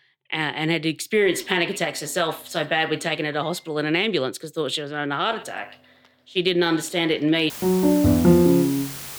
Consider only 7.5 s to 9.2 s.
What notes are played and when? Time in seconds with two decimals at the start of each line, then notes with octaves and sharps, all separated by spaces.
7.62 F#3
7.83 D4
8.04 E2
8.25 F3
8.46 C#3